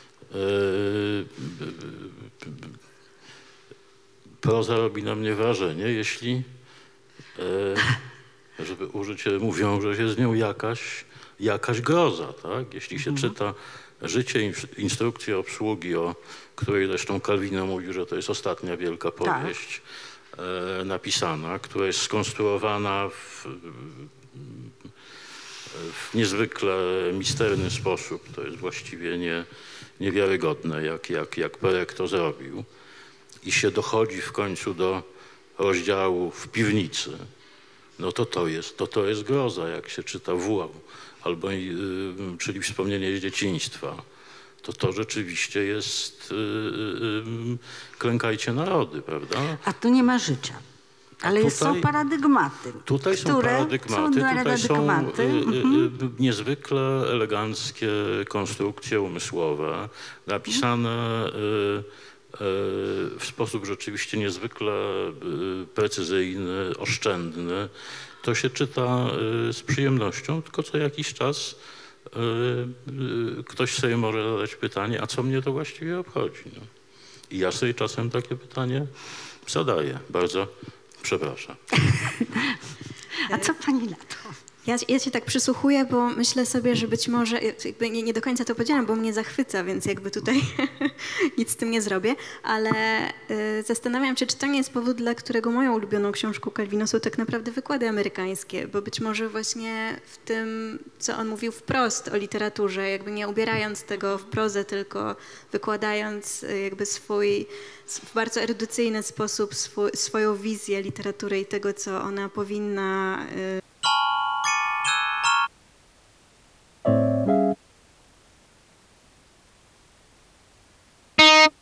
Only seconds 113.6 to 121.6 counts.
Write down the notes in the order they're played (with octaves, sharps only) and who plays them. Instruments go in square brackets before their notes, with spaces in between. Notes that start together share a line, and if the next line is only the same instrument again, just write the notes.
[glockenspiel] G#5 A5 B5 C#6 F6 F#7
D6 A6 C#7 D#7
E6 F#6 G#6 D#7 E7 G7
A#5 C#6 F6 E7 G7
[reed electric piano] A2 C4 C#5 D5 E5
G3 C#4 G#4 E5 F5
[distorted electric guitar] D#4